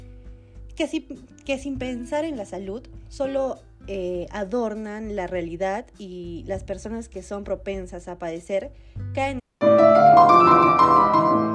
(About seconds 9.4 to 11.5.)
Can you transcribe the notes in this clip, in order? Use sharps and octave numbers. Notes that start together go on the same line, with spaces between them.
A2 D5
A2 E5
D3 F5
F5
E2 C6
F3 D6
E6
E2 C6
D6
E2 D6
E2 C6
G#2 B5
E3 C6
A2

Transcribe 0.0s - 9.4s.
Que, sin pensar en la salud, solo eh, adornan la realidad y las personas que son propensas a padecer caen